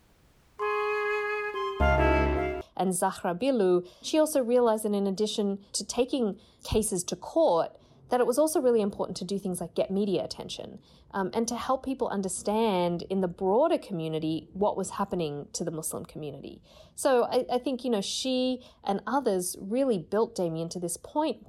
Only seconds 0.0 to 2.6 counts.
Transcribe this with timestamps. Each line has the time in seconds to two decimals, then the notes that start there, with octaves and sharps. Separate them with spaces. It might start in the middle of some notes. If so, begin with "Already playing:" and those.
0.59 G#4 C6 C#6
1.54 G4 C6
1.80 C#2 D#5 F5 A5
1.98 D#4 E4 F#4 G#4
2.36 F5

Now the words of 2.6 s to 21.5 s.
And Zahra Billoo, she also realized that in addition to taking cases to court, that it was also really important to do things like get media attention um, and to help people understand in the broader community what was happening to the Muslim community. So I, I think, you know, she and others really built Demian to this point